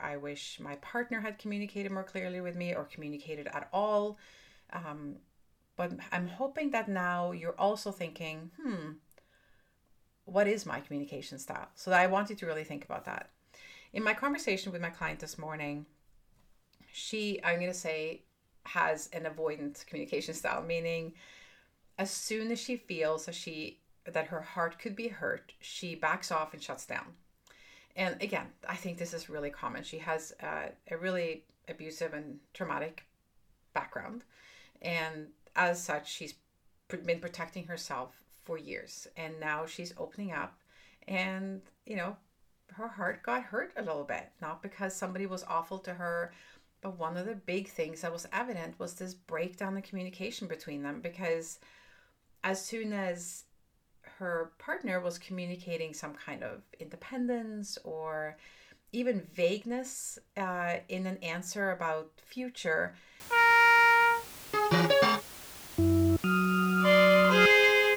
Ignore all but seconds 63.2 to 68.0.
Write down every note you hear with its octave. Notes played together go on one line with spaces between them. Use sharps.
A#4
G#4
E3
C#5
G#3
F#2 E4
F#3 D#6 F6
D5 C6
G#4 C5